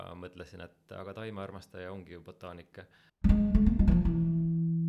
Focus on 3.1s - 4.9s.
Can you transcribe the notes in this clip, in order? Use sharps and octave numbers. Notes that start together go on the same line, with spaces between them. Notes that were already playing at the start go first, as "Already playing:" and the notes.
G3
G#3
A3
A#3
G#3
E3
F3
E3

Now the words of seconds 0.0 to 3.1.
mõtlesin, et aga taimearmastaja ongi ju botaanik